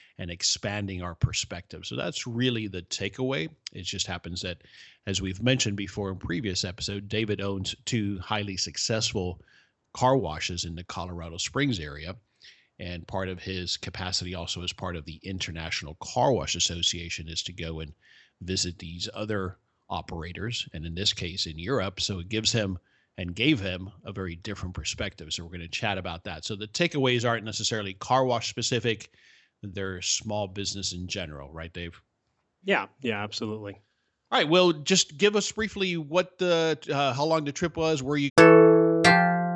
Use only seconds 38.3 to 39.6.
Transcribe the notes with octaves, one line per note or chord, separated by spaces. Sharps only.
E3 A4 C#5
F3 F4 G4